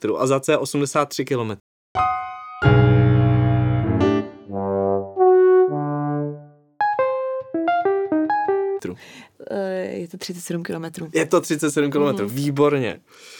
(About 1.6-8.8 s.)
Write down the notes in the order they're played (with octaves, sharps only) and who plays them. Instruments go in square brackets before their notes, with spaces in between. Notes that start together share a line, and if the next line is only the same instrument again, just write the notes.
[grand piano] F#5 C6 D#6
B1 G2 G#4 F6
F#2 A2
A2 D4 G4
[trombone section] G2
F#4
D3
[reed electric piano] G#5
C5
E4
F5
G4
D#4
G#5
G4